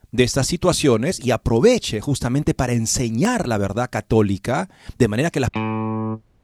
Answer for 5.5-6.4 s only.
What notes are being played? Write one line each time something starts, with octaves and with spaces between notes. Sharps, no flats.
A2